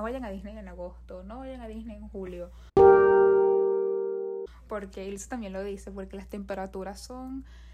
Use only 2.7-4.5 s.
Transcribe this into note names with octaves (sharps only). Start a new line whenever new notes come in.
G4 A#4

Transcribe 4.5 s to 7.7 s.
porque Ilse también lo dice, porque las temperaturas son...